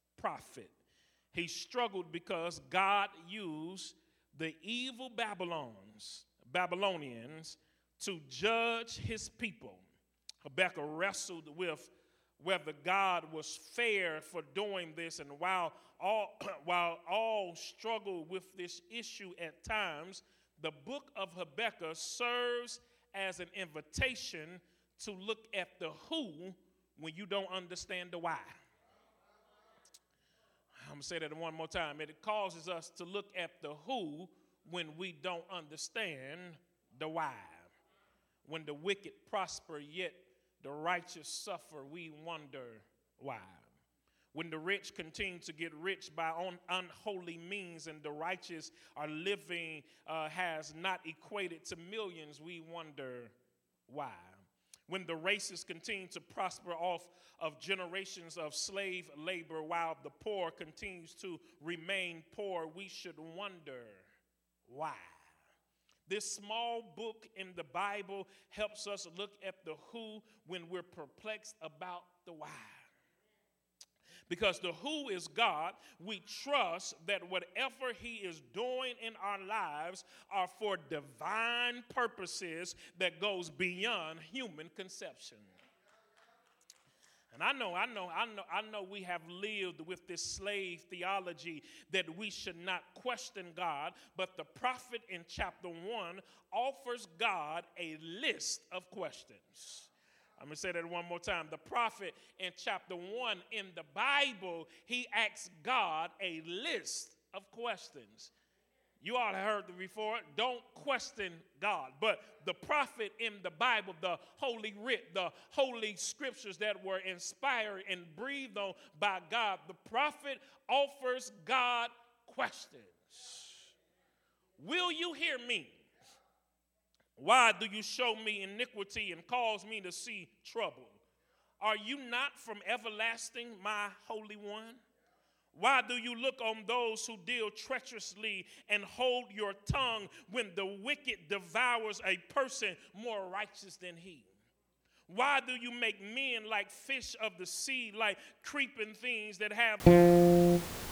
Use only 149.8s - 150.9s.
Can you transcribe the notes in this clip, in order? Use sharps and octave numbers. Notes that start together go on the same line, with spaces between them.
F3